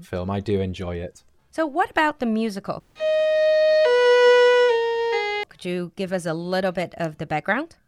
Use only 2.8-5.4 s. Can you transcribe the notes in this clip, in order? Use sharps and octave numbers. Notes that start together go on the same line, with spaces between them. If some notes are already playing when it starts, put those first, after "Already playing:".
D#5
B4
A#4
G#4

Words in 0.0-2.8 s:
film. I do enjoy it. So, what about the musical?